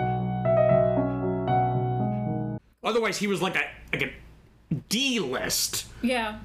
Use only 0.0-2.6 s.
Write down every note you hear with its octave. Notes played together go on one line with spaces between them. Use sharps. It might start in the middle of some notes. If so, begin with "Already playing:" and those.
Already playing: B1 F#5
F#3
B2 E5
D#5
B1 E5
C#4
F#3
B2 F#5
B1
G#3
D#3